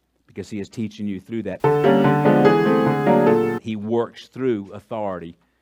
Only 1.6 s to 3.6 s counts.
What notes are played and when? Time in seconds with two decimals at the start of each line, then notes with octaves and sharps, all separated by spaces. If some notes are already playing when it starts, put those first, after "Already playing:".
1.64 D3 A4
1.84 G3 A#3 C#4
2.04 D3
2.24 F3 G#3 B3 D4
2.45 E3 G#4
2.65 A3 C4
2.86 D3
3.06 F#3 A#3 D4
3.26 A#2 A4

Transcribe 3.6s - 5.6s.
He works through authority